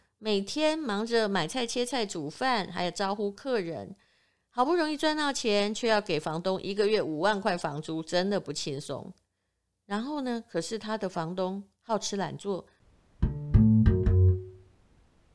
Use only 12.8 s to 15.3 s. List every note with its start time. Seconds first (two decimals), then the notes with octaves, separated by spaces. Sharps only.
13.22 D3
13.54 A2
13.86 F#2
14.06 F#2